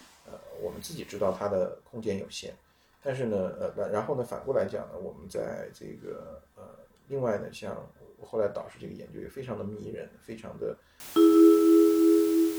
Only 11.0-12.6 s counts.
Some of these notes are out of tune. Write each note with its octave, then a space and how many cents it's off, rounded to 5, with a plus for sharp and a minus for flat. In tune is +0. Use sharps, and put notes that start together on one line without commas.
E4 +0 G#4 +0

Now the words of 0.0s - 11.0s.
呃，我们自己知道它的空间有限。但是呢，呃，然后呢，反过来讲呢，我们在这个呃，另外呢，像后来导师这个研究也非常的迷人，非常的